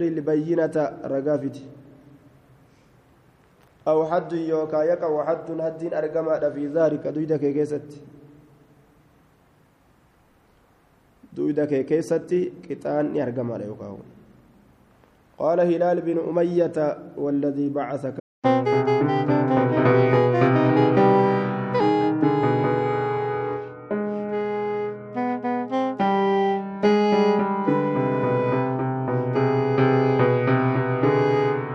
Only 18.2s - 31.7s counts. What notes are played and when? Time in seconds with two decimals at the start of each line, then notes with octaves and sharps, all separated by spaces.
18.44 B2 C4
18.66 G#4
18.72 C3
18.87 G#4
19.01 D3
19.07 G4
19.28 C3 D4
19.50 C4
19.57 B2
19.71 D#4
19.77 C3
19.85 B2 F4
19.92 G4
20.13 B2 G#4
20.33 F4
20.41 C3
20.55 D#4
20.69 D#3
20.76 G#4
20.96 G3 G4
21.74 B4
21.80 D#3 G#4
22.01 D#3
22.22 D3 G#4
22.43 B2
22.64 B2
23.91 G#3
24.32 G#4
25.16 B3
25.44 B3
25.72 C4
26.00 G3 G4
26.83 G#3 G#4
27.12 G3
27.39 G3
27.67 D3 B4
27.95 C3
28.23 B2
28.52 C3
28.79 C3
29.08 B2
29.35 C3 G#4
29.78 C3
30.19 B2
30.47 C3
30.75 C3
31.03 D3 G#4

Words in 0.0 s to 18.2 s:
البينة رقافت أو حد يوكا يكا وحد هد أرقما في ظهرك دويدك كيست. دويدا كي كيستي قطان يرقم على يوكاو قال هلال بن أمية والذي بعثك